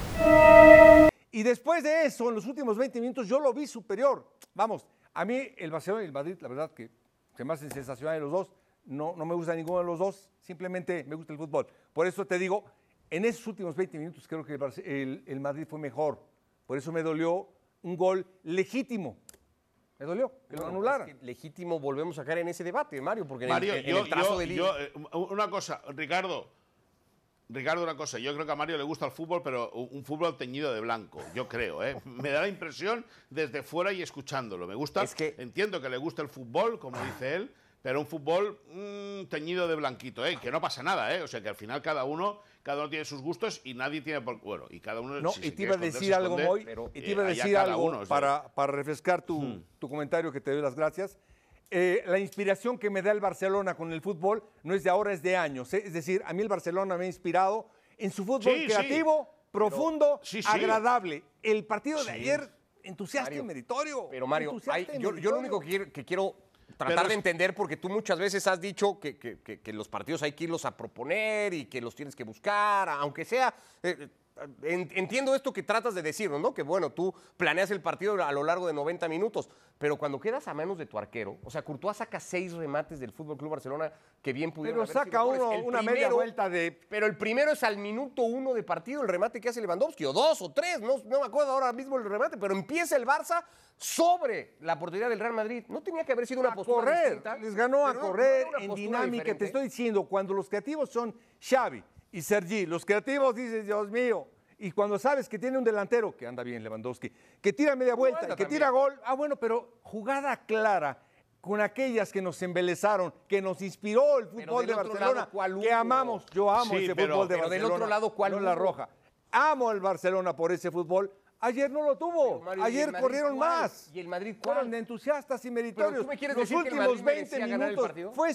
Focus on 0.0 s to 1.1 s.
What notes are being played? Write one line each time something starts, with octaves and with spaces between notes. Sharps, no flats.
D#4 E5